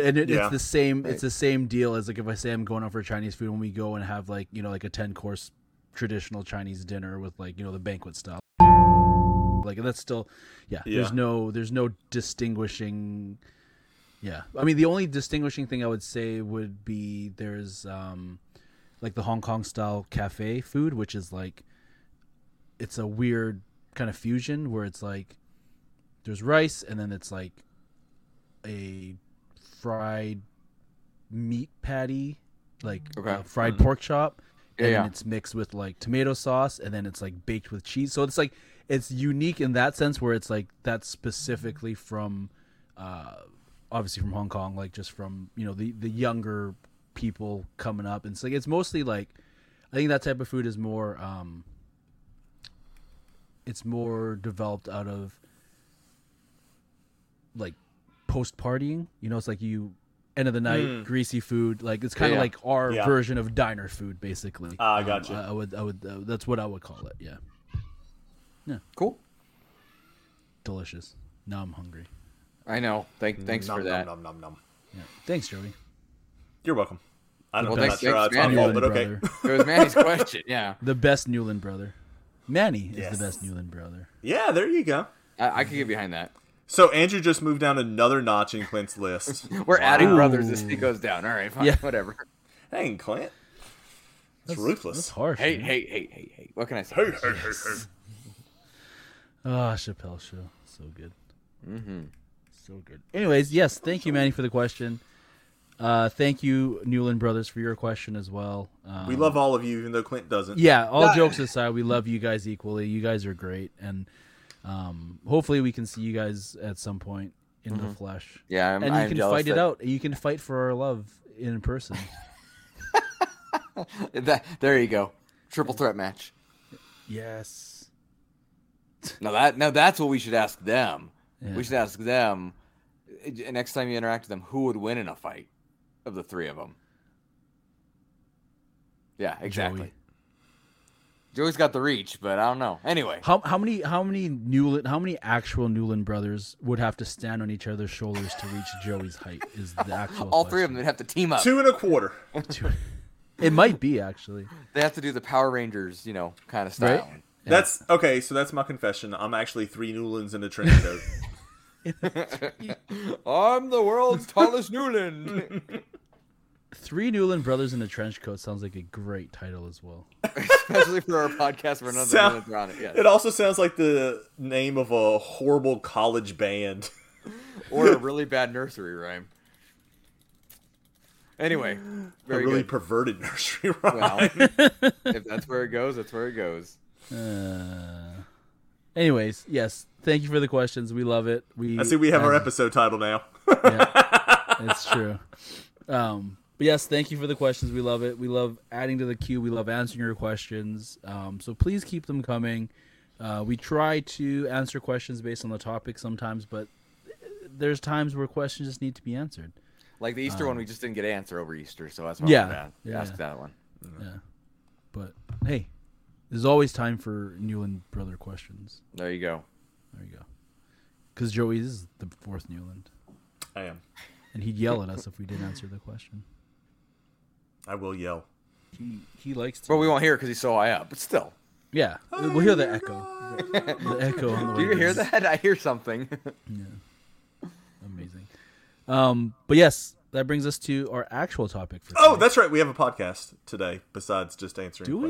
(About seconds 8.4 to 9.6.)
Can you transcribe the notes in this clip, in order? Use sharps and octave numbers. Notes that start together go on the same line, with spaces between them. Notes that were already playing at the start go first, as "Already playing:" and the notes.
A#1 F#2 F3 A5